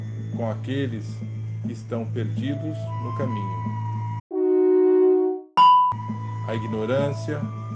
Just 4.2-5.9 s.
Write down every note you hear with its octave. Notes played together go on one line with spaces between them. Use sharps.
D#4 F#4
B5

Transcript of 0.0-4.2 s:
com aqueles que estão perdidos no caminho.